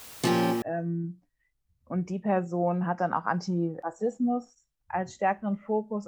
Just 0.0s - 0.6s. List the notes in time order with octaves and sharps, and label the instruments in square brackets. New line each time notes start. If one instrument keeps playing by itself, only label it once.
[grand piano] A#2 [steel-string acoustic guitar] F3 C#4 G4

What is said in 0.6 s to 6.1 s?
Ähm, und die Person hat dann auch Antirassismus als stärkeren Fokus.